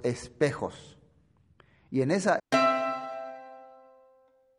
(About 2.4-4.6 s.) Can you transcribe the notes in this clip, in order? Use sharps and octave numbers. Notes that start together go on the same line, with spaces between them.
C4 E5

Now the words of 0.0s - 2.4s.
espejos. Y en esa